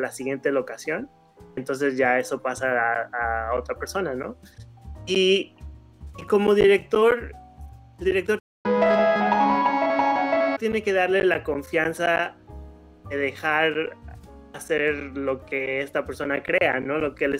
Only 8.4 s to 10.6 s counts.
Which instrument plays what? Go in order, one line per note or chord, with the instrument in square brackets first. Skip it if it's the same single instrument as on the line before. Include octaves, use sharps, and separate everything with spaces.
[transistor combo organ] G#3 [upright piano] B4
[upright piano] E5
[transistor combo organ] G#4
[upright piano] E5
[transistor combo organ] G#3
[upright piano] F#5
G#5
[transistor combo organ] C#4
[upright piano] B5
[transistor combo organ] C#4 [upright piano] G#5
[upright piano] E5
[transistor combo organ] C#4
[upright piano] G#5
[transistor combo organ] C#4 [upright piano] F#5
[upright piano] E5
[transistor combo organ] C#4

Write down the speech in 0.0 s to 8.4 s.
la siguiente locación, entonces ya eso pasa a, otra persona, ¿no? Y, como director, el director